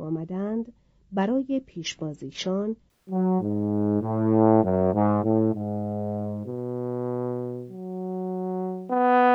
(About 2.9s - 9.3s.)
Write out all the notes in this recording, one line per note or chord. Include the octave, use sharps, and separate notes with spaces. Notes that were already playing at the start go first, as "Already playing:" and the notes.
F#3
G#2
A2
F#2
G#2
A2
G#2
B2
F#3
B3